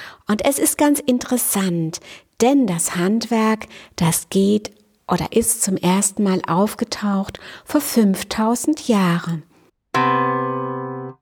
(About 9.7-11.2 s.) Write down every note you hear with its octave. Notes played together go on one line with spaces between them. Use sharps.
C3 B3